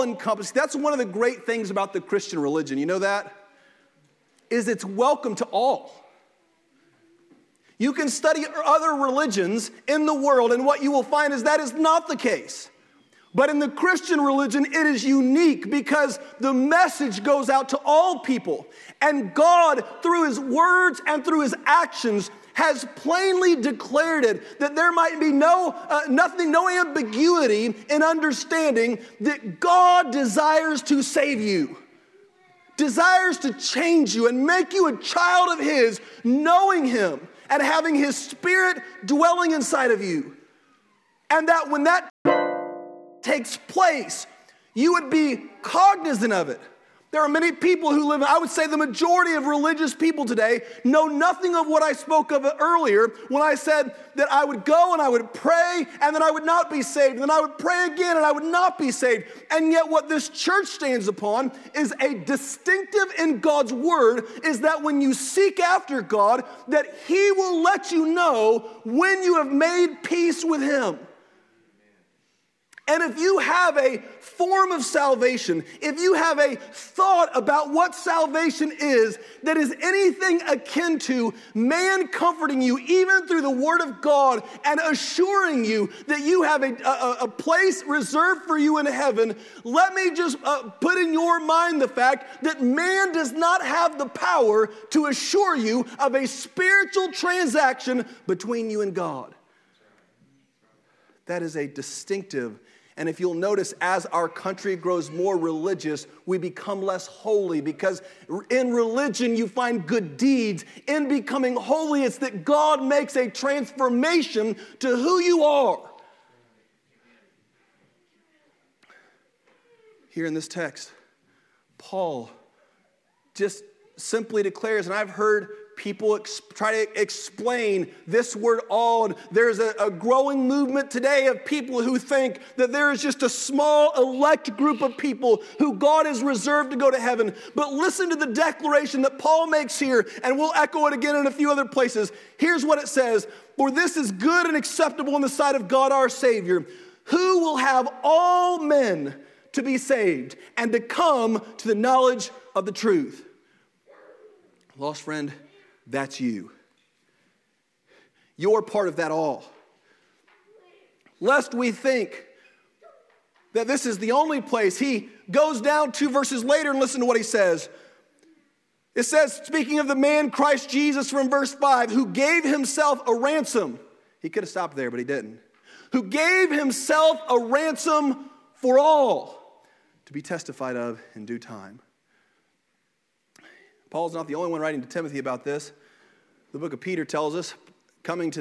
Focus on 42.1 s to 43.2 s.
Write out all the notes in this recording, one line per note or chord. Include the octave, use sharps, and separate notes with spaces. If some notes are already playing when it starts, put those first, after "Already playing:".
D4 F4 B4 C5 D#5 B5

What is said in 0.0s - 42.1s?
encompassing. That's one of the great things about the Christian religion. You know that? Is it's welcome to all. You can study other religions in the world, and what you will find is that is not the case. But in the Christian religion, it is unique because the message goes out to all people. And God, through His words and through His actions, has plainly declared it that there might be no uh, nothing no ambiguity in understanding that God desires to save you desires to change you and make you a child of his knowing him and having His Spirit dwelling inside of you. And that when that